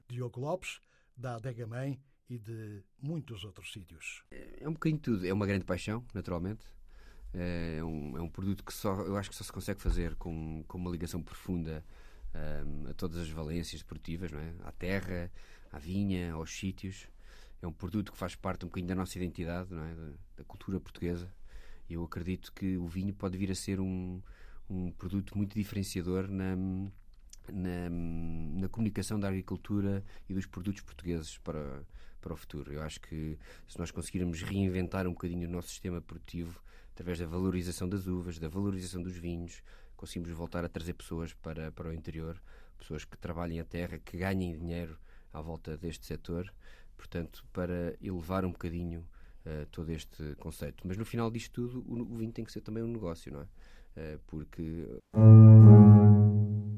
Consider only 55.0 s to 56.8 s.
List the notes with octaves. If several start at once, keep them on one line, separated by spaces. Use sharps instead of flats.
A2
G#2